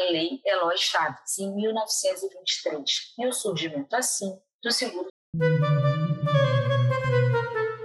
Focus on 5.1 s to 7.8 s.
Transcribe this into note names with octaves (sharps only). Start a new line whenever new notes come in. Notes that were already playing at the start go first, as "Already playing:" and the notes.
E3
D#3 B4
C#3
D3 D5
C3
C#3 D5
D#3
F3
D3
D#3
C#3
D3 D5
C3 C#5
B2 C5
C#5
A#2
C5
B2 C#5
C5
C3 C5
B2 B4
A#4
A4